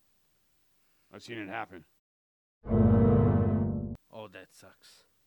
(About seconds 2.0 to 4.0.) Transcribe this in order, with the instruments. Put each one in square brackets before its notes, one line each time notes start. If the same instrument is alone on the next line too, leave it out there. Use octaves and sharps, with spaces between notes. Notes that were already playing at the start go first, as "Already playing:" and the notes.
[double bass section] G1 E2 A#2 D3 G#3 A3